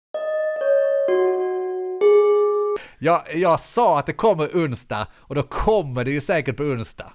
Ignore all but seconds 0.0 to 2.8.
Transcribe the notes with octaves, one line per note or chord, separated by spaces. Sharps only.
D#5
D#5
C#5
F#4
G#4